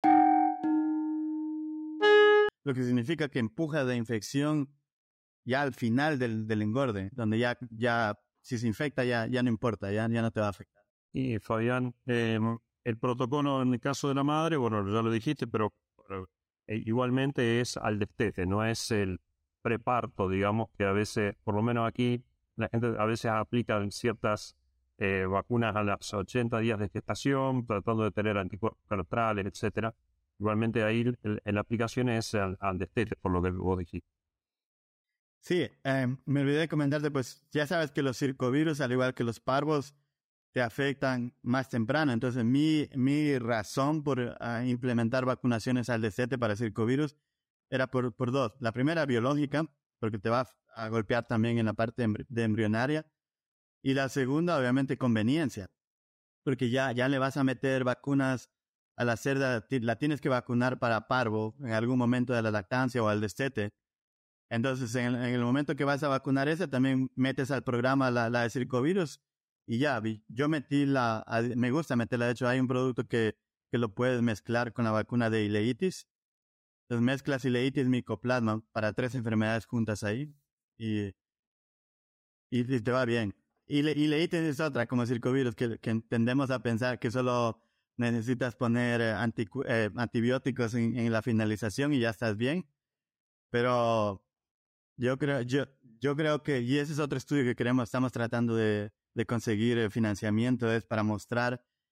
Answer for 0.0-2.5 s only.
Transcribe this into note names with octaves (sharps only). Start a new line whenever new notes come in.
D#4 F#5 G5
D#4
G#4